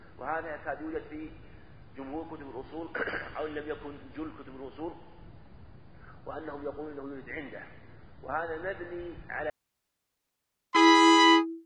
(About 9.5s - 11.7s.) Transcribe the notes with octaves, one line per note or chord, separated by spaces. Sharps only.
E4 G#4 B5